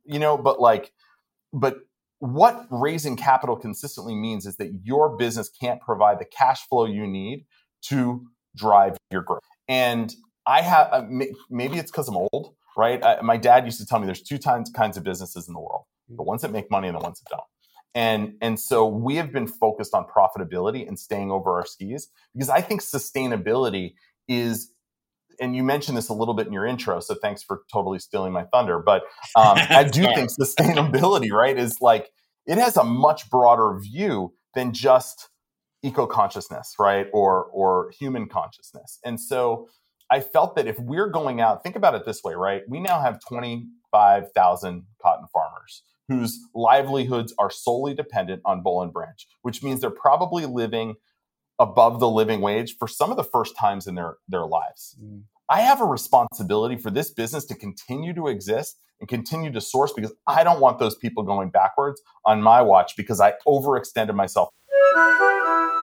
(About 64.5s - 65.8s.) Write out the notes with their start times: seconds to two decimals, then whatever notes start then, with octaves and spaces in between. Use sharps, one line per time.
64.69 C#5
64.81 E6
64.93 E4 F#6
65.18 G4 B4
65.37 F#6
65.43 E4 E6